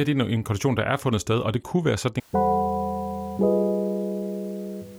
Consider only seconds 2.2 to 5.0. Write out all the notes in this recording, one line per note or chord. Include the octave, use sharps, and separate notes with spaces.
E2 G3 A4 C5 F#5 B5
G3 F4 G#4 B4 D#5